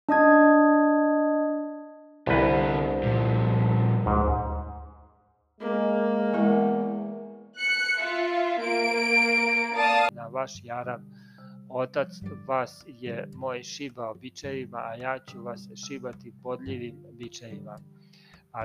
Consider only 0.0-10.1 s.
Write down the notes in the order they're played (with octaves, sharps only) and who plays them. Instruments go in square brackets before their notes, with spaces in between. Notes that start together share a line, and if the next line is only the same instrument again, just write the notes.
[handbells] D4 D#5 D#6 G#6
[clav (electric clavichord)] C2 B4 [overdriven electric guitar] D3 B3
[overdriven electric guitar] G2 F3 [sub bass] A#2
[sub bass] D2 [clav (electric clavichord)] G#2
[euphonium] G#3 [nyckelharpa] A#3
[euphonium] E2 [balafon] G#3 E4 A#4
[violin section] F#6 C#7
F4 E5
A#3 D7
D5 F5 A5 D#6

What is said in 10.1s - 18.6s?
na vaš jaram. Otac vas je moj šibao bičevima, a ja ću vas šibati podljivim bičevima. A